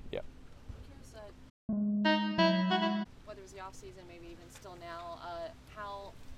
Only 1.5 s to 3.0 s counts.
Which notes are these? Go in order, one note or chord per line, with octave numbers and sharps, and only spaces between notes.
A3
G#3
D#4
F#3 E4
G#3 F#4
E4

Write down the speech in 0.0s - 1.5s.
Yeah. curious, uh,